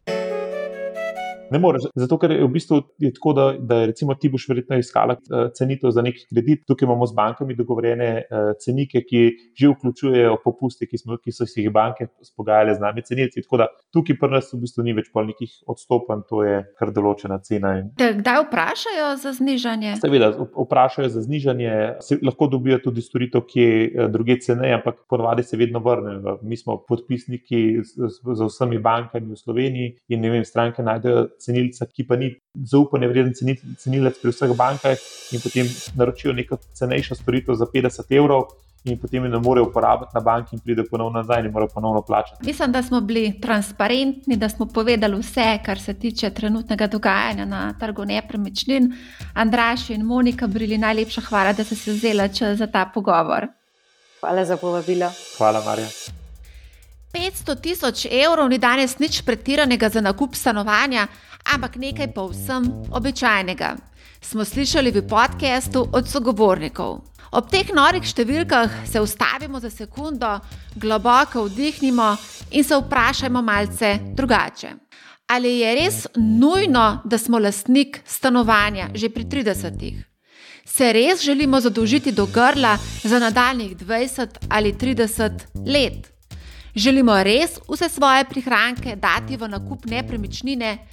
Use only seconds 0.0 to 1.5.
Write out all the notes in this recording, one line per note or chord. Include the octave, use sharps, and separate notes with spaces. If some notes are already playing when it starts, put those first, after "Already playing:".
F#3 A3 A4
G#4
D5
C#5
E5
F#5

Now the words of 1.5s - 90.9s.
Ne moreš, zato ker je v bistvu je tako, da, da recimo, ti boš verjetno iskala uh, cenitev za neki kredit. Tukaj imamo z bankami dogovorjene uh, cenike, ki že vključujejo popuste, ki, smo, ki so jih banke spogajale z nami cenilci. Tako da tukaj pri nas v bistvu ni več pol nekih odstopanj, to je kar določena cena. Kdaj vprašajo za znižanje? Seveda, vprašajo za znižanje, se, lahko dobijo tudi storitev, ki je uh, druge cene, ampak ponovadi se vedno vrnejo. Mi smo podpisniki z, z vsemi bankami v Sloveniji in ne vem, stranke najdejo cenilca, ki pa ni zaupanje vreden cenilec pri vseh bankah, in potem naročijo neko cenejšo storitev za 50 evrov. In potem ne morejo uporabiti na banki, in pride ponovno nazaj, in morajo ponovno plačati. Mislim, da smo bili transparentni, da smo povedali vse, kar se tiče trenutnega dogajanja na trgu nepremičnin. Andraš in Monika, bili najlepša hvala, da ste se vzeli čas za ta pogovor. Hvala za povabilo. Hvala, Marja. 500 tisoč evrov ni danes nič pretiranega za nakup stanovanja, ampak nekaj povsem običajnega. Smo slišali v podkastu od sogovornikov. Ob teh norih številkah se ustavimo za sekundo, globoko vdihnimo in se vprašajmo malce drugače. Ali je res nujno, da smo lastnik stanovanja že pri 30-ih? Se res želimo zadolžiti do grla za nadaljnih 20 ali 30 let? Želimo res vse svoje prihranke dati v nakup nepremičnine,